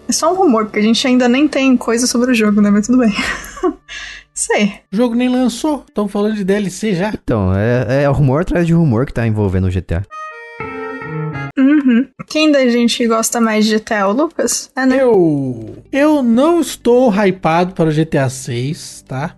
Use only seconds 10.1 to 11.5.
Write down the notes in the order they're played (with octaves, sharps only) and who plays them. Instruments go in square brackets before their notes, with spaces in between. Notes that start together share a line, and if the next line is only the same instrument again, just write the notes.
[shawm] D#5
A#4
[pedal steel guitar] C4 A4
D#3 A4
[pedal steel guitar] C#3 F5 [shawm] G#4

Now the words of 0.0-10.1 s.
É só um rumor, porque a gente ainda nem tem coisa sobre o jogo, né? Mas tudo bem. Sei. O jogo nem lançou. Estão falando de DLC já. Então, é, é rumor atrás de rumor que tá envolvendo o GTA.